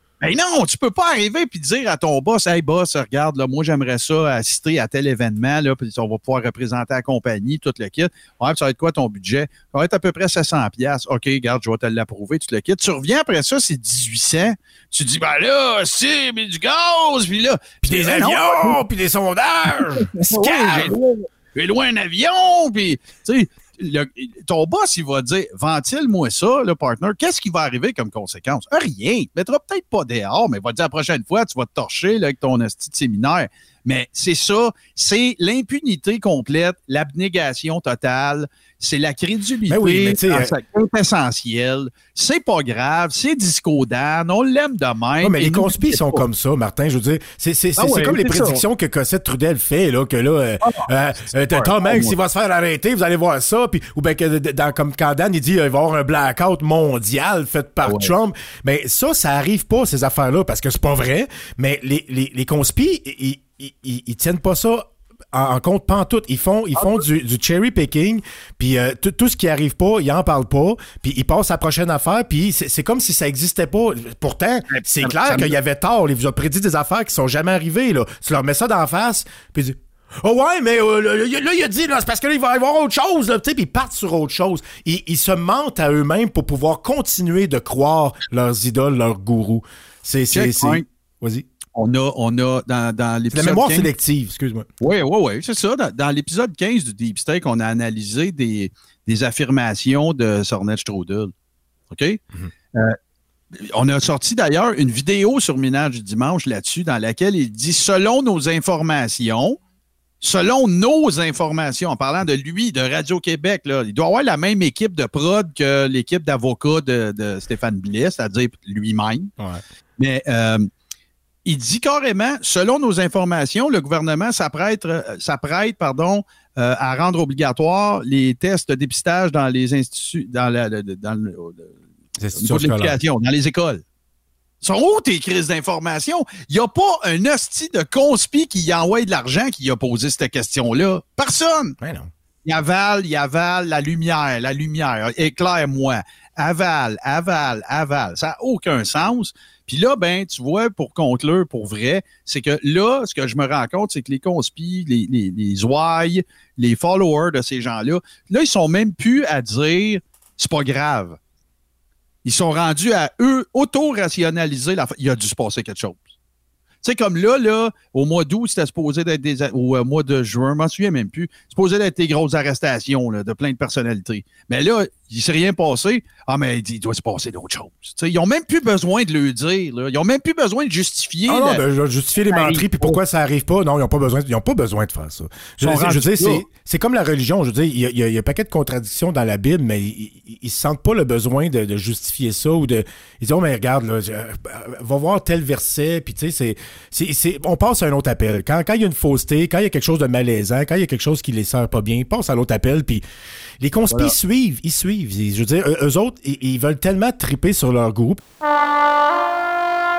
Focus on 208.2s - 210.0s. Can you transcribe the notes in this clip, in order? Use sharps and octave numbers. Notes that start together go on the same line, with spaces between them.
D4
F4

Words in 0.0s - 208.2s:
Ben non, tu peux pas arriver puis dire à ton boss, hey boss, regarde, là, moi j'aimerais ça assister à tel événement, là, puis on va pouvoir représenter la compagnie, tout le kit. Ouais, ça va être quoi ton budget? Ça va être à peu près 700 pièces. OK, regarde, je vais te l'approuver, tout le kit. Tu reviens après ça, c'est 1800. Tu dis, ben là, c'est, mais du gaz, puis là. Puis des Ben avions, puis des sondages. j'ai loin un avion, puis tu sais, ton boss, il va dire, ventile-moi ça, le partner, qu'est-ce qui va arriver comme conséquence? Rien. Il ne mettra peut-être pas dehors, mais il va te dire la prochaine fois, tu vas te torcher là, avec ton esti séminaire. Mais c'est ça, c'est l'impunité complète, l'abnégation totale, c'est la crédulité Ben oui, mais euh, essentielle. C'est pas grave, c'est disco Dan, on l'aime de même. Non, mais les conspis sont pas. comme ça, Martin. Je veux dire, c'est Ah ouais, comme les ça. prédictions que Cossette Trudel fait, là, que là, euh, euh, euh, pas Tom Hanks, il va se faire arrêter, vous allez voir ça, puis ou bien que dans, comme quand Dan, il dit, euh, il va y avoir un blackout mondial fait par Ouais. Trump. Mais ça, ça arrive pas, ces affaires-là, parce que c'est pas vrai. Mais les, les, les conspis, ils, ils, ils, ils tiennent pas ça en, en compte pantoute. Ils font, ils font du, du cherry picking, puis euh, tout, tout ce qui arrive pas, ils en parlent pas, puis ils passent à la prochaine affaire, puis c'est comme si ça existait pas. Pourtant, c'est clair qu'il y avait tort. Il vous a prédit des affaires qui sont jamais arrivées. Là. Tu leur mets ça d'en face, puis dis Oh ouais, mais euh, là, il a dit, c'est parce que là, il va y avoir autre chose, là, puis ils partent sur autre chose. Ils, ils se mentent à eux-mêmes pour pouvoir continuer de croire leurs idoles, leurs gourous. C'est. Vas-y. On a, on a dans, dans l'épisode. la mémoire 15 sélective, excuse-moi. Oui, oui, oui, c'est ça. Dans, dans l'épisode 15 du Deep Steak, on a analysé des, des affirmations de Sornet Strudel. OK? Euh, on a sorti d'ailleurs une vidéo sur Minage du Dimanche là-dessus, dans laquelle il dit selon nos informations, selon nos informations, en parlant de lui, de Radio-Québec, il doit avoir la même équipe de prod que l'équipe d'avocats de, de Stéphane Blais, c'est-à-dire lui-même. Ouais. Mais euh, il dit carrément, selon nos informations, le gouvernement s'apprête, euh, s'apprête pardon, euh, à rendre obligatoire les tests de dépistage dans les instituts, dans, la, dans le, au C'est niveau de l'éducation, dans les écoles. Sont où tes crises d'information? Il n'y a pas un hostie de conspi qui y envoie de l'argent qui a posé cette question-là. Personne! Non. Il avale, il avale la lumière, la lumière, éclaire-moi. Avale, avale, avale. Ça n'a aucun sens. Puis là, ben, tu vois, pour conclure, pour vrai, c'est que là, ce que je me rends compte, c'est que les conspis, les, les, les ouailles, les followers de ces gens-là, là, ils sont même plus à dire c'est pas grave. Ils sont rendus à eux auto-rationaliser la. Il a dû se passer quelque chose. Tu sais, comme là, là, au mois d'août, c'était supposé d'être des. Au euh, mois de juin, je m'en souviens même plus. Supposé d'être des grosses arrestations de plein de personnalités. Mais là, il s'est rien passé. Ah, mais il dit, il doit se passer d'autres choses. Tu sais, ils ont même plus besoin de le dire. Là. Ils ont même plus besoin de justifier. Ah non, la- ben, vais justifier les Ça menteries, puis pourquoi ça arrive pas. Non, ils n'ont pas besoin, ils ont pas besoin de faire ça. Je, veux dire- je veux dire, rendus là. c'est, c'est comme la religion. Je veux dire, il y a, il y a- il y a un paquet de contradictions dans la Bible, mais ils, ils sentent pas le besoin de, de justifier ça ou de. Ils disent, oh, mais regarde, là, je- euh, va voir tel verset, puis tu sais, c'est, c'est, c'est- on passe à un autre appel. Quand, quand il y a une fausseté, quand il y a quelque chose de malaisant, quand il y a quelque chose qui les sert pas bien, ils passent à l'autre appel, puis les conspis Voilà. suivent, ils suivent. Je veux dire, eux, eux autres, ils, ils veulent tellement triper sur leur gourou.